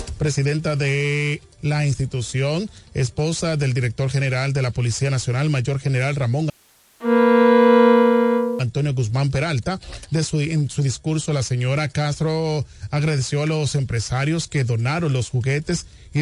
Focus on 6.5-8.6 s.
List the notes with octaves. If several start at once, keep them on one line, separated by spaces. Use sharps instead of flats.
A#3 B4